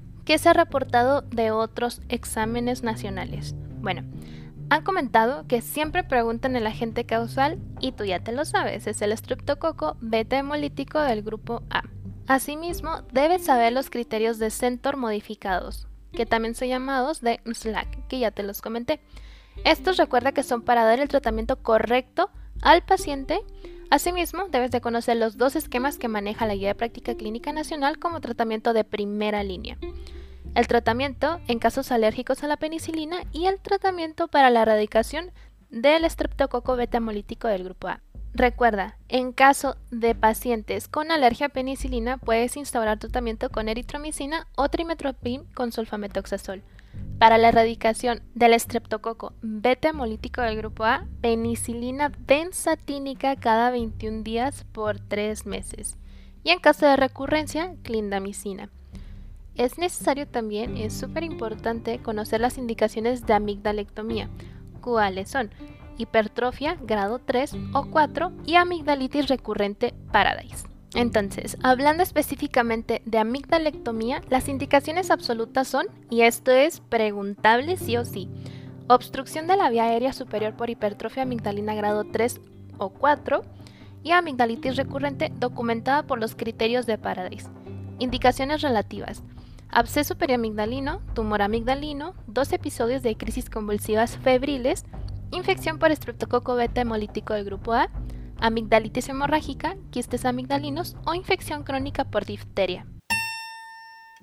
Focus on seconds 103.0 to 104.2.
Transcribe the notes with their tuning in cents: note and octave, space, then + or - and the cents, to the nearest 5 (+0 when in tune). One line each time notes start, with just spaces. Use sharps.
A5 +45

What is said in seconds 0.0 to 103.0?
¿Qué se ha reportado de otros exámenes nacionales? Bueno, han comentado que siempre preguntan el agente causal y tú ya te lo sabes, es el estreptococo beta hemolítico del grupo A. Asimismo, debes saber los criterios de Centor modificados, que también son llamados de SLAC, que ya te los comenté. Estos recuerda que son para dar el tratamiento correcto al paciente. Asimismo, debes de conocer los dos esquemas que maneja la Guía de Práctica Clínica Nacional como tratamiento de primera línea. El tratamiento en casos alérgicos a la penicilina y el tratamiento para la erradicación del estreptococo beta hemolítico del grupo A. Recuerda, en caso de pacientes con alergia a penicilina, puedes instaurar tratamiento con eritromicina o trimetoprim con sulfametoxazol. Para la erradicación del estreptococo beta hemolítico del grupo A, penicilina benzatínica cada 21 días por 3 meses. Y en caso de recurrencia, clindamicina. Es necesario también, es súper importante, conocer las indicaciones de amigdalectomía. ¿Cuáles son? hipertrofia grado 3 o 4 y amigdalitis recurrente Paradise. Entonces, hablando específicamente de amigdalectomía, las indicaciones absolutas son, y esto es preguntable sí o sí, obstrucción de la vía aérea superior por hipertrofia amigdalina grado 3 o 4 y amigdalitis recurrente documentada por los criterios de Paradise. Indicaciones relativas. Absceso periamigdalino, tumor amigdalino, dos episodios de crisis convulsivas febriles, infección por estreptococo beta hemolítico del grupo A, amigdalitis hemorrágica, quistes amigdalinos o infección crónica por difteria.